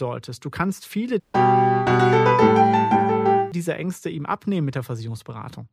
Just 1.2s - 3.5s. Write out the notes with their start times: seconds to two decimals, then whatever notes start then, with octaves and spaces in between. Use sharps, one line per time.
1.34 B2 G3 G4
1.87 B2 G3 F#4
1.99 F#4
2.13 A4
2.26 B4
2.39 A2 G3 A4
2.56 G5
2.73 A5
2.91 A2 G3 G5
3.09 A4
3.25 G4